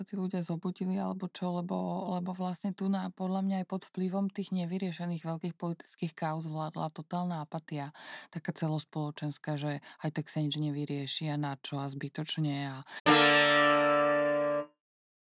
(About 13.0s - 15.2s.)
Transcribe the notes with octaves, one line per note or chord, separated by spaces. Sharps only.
D3 A#3 D4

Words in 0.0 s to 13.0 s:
tí ľudia zobudili, alebo čo, lebo, lebo vlastne tu na, podľa mňa aj pod vplyvom tých nevyriešených veľkých politických kauz vládla totálna apatia, taká celospoločenská, že aj tak sa nič nevyrieši a na čo a zbytočne a,